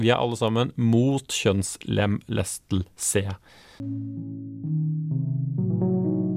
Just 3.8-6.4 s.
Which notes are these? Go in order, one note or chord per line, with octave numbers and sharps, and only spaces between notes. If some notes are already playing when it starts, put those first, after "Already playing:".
Already playing: A2 C#4
E3
D#3
C3
A2 F#3
E3
F#3
E3 D#4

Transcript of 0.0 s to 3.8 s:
Vi er alle sammen mot kjønnslemlestelse.